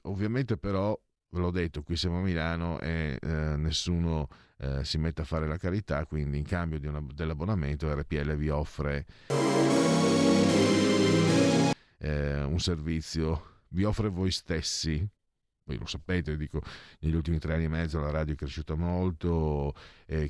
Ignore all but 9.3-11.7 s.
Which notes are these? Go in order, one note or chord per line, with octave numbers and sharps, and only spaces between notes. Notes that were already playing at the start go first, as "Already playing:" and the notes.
Already playing: C#3 G3 A#3 E4 C6
G2 E3 A#3 C#4 C#6
G#2 E3 G3 C4 C6
C3 E3 A#3 C#4 G#5